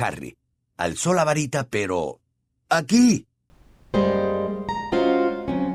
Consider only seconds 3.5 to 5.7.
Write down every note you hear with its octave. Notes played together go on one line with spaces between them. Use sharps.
F#2 G3 G#3 A#3 C5
A#5
G#3 C#4 F4 F#4 C5 F5
F#3 C4 C#4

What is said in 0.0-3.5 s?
Harry. Alzó la varita, pero... ¡Aquí!